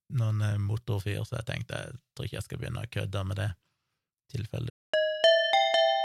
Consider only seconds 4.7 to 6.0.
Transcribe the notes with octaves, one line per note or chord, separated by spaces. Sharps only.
D#5
E5
G5
E5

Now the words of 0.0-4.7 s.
noen eh, motorfyr, så jeg tenkte jeg tror ikke jeg skal begynne å kødde med det, i tilfelle